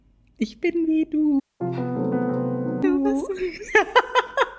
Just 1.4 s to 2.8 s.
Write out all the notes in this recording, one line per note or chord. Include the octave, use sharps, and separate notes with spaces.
C3 F3 F4
B3
D#3 F#3 A3 C4
B3
C3 C4
D#3 F#3